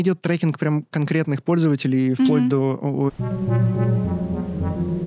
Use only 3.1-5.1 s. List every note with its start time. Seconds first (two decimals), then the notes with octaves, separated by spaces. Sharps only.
3.19 B2 G3
3.30 F#3
3.42 G3
3.47 A#2
3.62 F#3
3.74 A#2 G#3
3.84 G3
3.94 F#3
4.03 F2 F3
4.31 E2
4.54 D#3
4.60 F2
4.65 E3
4.77 F3
4.88 F#3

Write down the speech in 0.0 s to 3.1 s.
идет трекинг прям конкретных пользователей, вплоть mm-hmm. до... О,